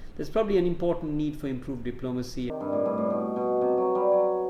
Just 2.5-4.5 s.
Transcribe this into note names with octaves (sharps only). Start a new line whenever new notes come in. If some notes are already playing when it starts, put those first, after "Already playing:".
Already playing: C3 D#3
G2
A2
G2
A2
B2
B2
C3
F#3
G3
F#3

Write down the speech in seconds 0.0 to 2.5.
there's probably an important need for improved diplomacy